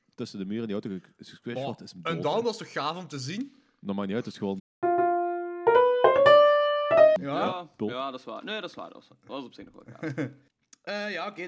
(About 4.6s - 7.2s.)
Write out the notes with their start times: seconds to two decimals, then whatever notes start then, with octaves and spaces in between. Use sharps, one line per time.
4.83 F4
4.98 F4
5.67 A#4
5.75 B4
6.04 C5
6.16 C#5
6.26 D5
6.91 E5
6.97 D#5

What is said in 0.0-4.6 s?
tussen de muur en die auto ge- is gesquished Oh, wordt, is hem en dood. dan, dat is toch gaaf om te zien? Dat maakt niet uit, het is gewoon...